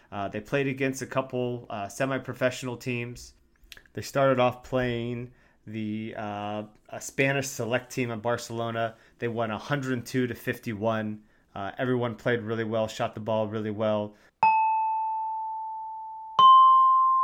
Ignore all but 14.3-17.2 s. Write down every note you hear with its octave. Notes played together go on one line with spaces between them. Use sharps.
A5
C6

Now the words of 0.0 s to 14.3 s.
Uh, they played against a couple uh, semi-professional teams. They started off playing the uh, Spanish select team in Barcelona. They won 102 to 51. Uh, everyone played really well, shot the ball really well.